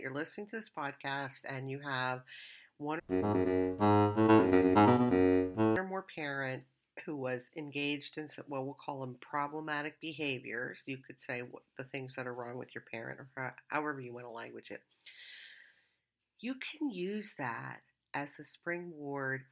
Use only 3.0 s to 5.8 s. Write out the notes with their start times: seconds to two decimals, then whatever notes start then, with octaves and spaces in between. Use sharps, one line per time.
3.10 F#2
3.22 G#2
3.34 F#2
3.45 F#2
3.81 G#2
4.17 A2
4.29 A2
4.40 F#2
4.52 F#2
4.63 F#2
4.75 G#2
4.87 B2
4.99 B2
5.11 F#2
5.57 A2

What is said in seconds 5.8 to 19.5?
or more parent who was engaged in some, well we'll call them problematic behaviors you could say the things that are wrong with your parent or however you want to language it you can use that as a springboard